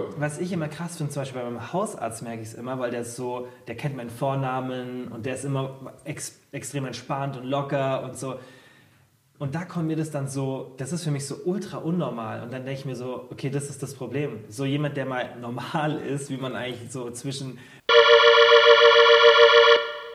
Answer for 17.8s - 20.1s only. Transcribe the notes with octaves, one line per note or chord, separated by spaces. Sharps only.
A#4 D5 B5 C#6